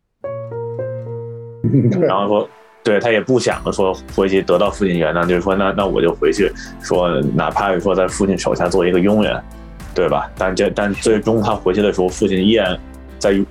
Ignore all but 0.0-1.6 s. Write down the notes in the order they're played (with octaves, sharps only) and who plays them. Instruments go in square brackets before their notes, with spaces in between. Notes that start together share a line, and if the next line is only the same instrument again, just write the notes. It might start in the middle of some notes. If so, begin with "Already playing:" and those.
[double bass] A#2 [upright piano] C#5
[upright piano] A#4
C5
A#4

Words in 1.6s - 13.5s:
然后说，对他也不想着说回去得到父亲原谅，就是说，那那我就回去，说哪怕是说在父亲手下做一个佣人，对吧？但这但最终他回去的时候，父亲依然。在